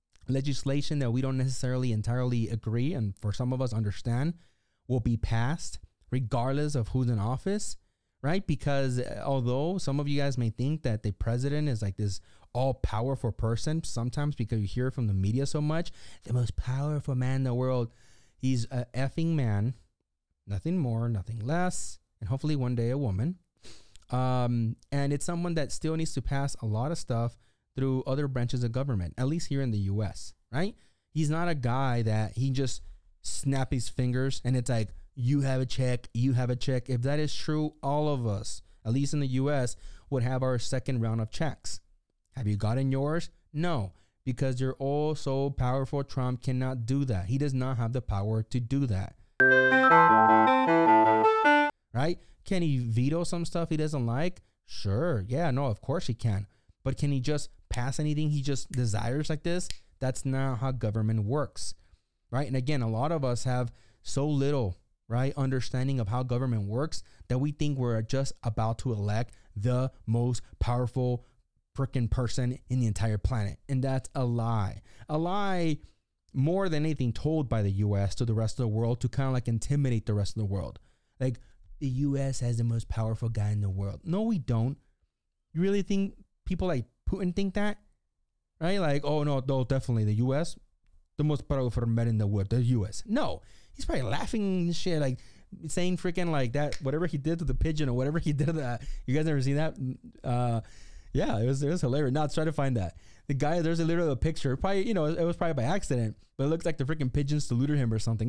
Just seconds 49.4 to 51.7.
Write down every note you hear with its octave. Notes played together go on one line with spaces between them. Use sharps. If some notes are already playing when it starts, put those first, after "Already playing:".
Already playing: C3 G6
C5
C4 G6
E6
E3 A5
C6
A2 A5
G5
A2 A5
C4
E3
A2 A5
A2
A4
D4